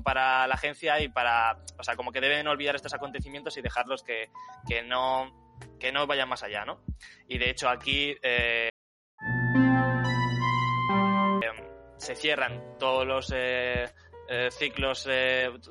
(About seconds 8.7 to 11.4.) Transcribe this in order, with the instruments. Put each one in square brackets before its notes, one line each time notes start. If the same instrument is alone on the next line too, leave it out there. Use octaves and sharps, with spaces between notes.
[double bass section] A#1 B2 [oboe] A5
[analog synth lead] C4
B5
[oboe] C6
[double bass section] A#2 [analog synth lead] G3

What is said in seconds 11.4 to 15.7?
se cierran todos los eh, ciclos, eh,